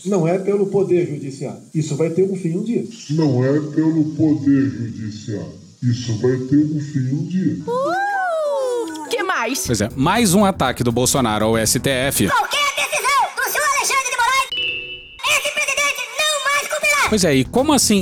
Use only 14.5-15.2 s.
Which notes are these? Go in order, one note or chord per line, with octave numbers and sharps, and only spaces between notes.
F#7
E7
F7
E7